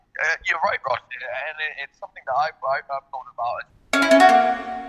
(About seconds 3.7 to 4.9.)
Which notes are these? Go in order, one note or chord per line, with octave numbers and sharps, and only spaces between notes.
C#4
E4
C#4
F#4
A#3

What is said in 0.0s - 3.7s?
uh, you're right, Ross, and it, it's something that I've, I've, I've thought about as